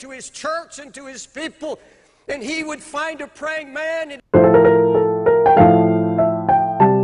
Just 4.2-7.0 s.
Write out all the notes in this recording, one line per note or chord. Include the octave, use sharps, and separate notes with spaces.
A2 F3 A3 C5
A4
A#4
A#4
A4
A#4
G5
A2 F3 A3 F5
E5
G5
C3 G3 A5